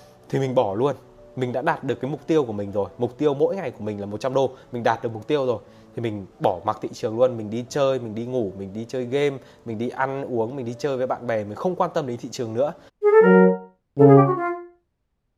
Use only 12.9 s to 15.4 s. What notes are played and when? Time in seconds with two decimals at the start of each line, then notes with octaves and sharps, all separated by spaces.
13.03 G#4
13.12 A4
13.22 F#3 A#4
13.98 C#3 A4
14.07 G#4
14.16 G4
14.26 F#4
14.36 F4